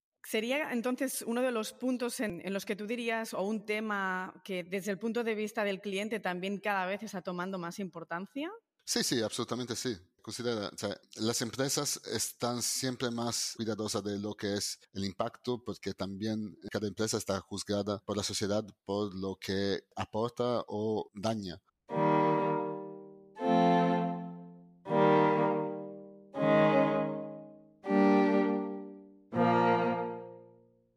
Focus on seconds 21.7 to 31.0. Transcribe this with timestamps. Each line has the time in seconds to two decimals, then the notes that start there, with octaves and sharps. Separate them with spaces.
21.91 D#3 G3 A#3
23.39 F3 A3 C4 F4 A4
24.88 D#3 G3 A#3
26.36 D#3 G#3 C#4
27.84 G3 A#3 D4 G4
29.33 A#2 F3 A#3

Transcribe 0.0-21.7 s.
¿Sería entonces uno de los puntos en, los que tú dirías, o un tema que desde el punto de vista del cliente también cada vez está tomando más importancia? Sí, sí, absolutamente sí. Considera, o sea, las empresas están siempre más cuidadosas de lo que es el impacto, porque también cada empresa está juzgada por la sociedad por lo que aporta o daña